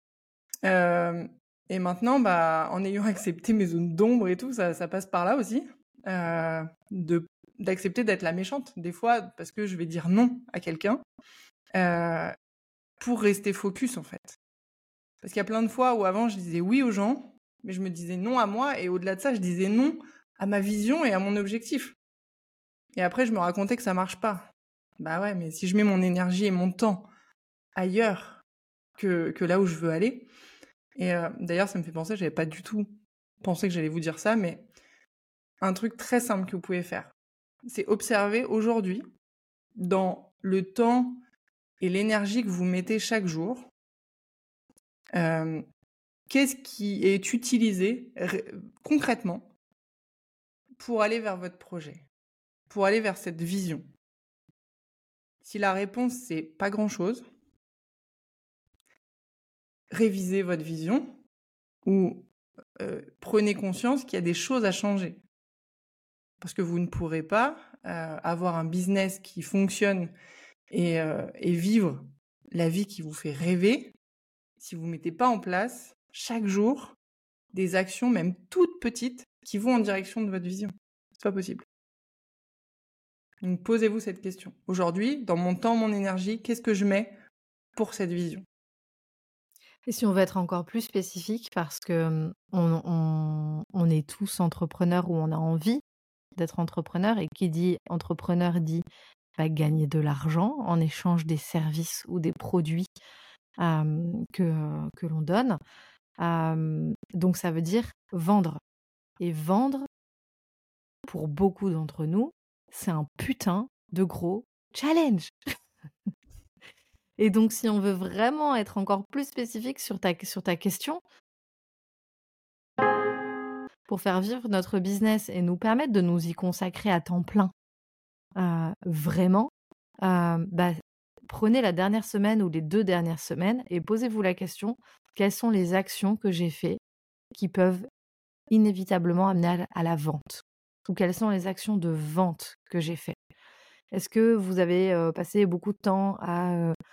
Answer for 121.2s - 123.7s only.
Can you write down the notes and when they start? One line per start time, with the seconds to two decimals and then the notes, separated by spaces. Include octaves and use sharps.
122.78 C4 G#4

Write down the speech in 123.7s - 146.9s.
pour faire vivre notre business et nous permettre de nous y consacrer à temps plein, vraiment, bah, prenez la dernière semaine ou les deux dernières semaines et posez-vous la question, quelles sont les actions que j'ai faites qui peuvent inévitablement amener à la vente? Ou quelles sont les actions de vente que j'ai faites Est-ce que vous avez passé beaucoup de temps à